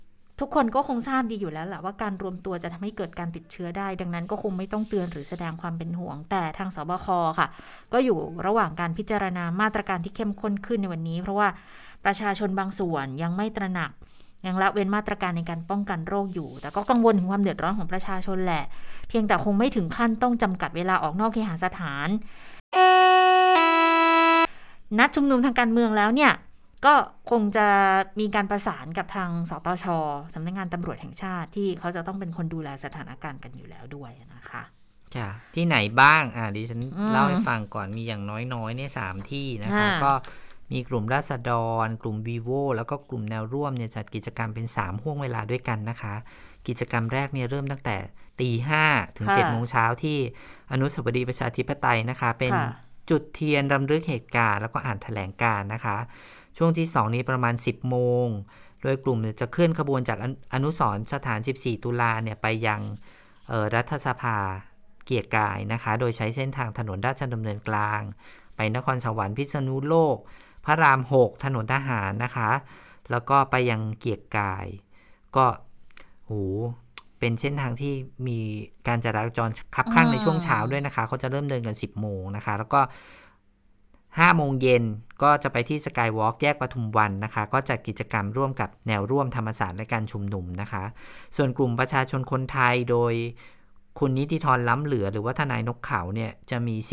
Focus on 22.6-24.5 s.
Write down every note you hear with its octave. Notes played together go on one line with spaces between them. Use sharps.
F#4
E4